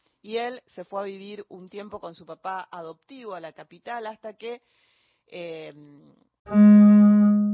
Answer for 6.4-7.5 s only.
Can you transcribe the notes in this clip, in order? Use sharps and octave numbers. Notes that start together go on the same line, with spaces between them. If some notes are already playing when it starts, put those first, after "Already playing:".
G#3